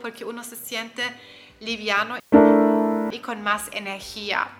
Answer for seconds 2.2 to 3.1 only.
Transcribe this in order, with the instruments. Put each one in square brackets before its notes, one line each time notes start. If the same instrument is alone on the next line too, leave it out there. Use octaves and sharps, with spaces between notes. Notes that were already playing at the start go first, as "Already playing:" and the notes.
[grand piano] A3 E4 A#4 [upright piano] D4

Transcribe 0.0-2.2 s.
porque uno se siente liviano